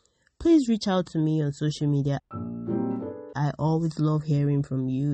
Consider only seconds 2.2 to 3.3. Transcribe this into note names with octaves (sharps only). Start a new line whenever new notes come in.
A#1 E6
A#2 F#3 G3 C4 D#4
B3 D4 G#4 A4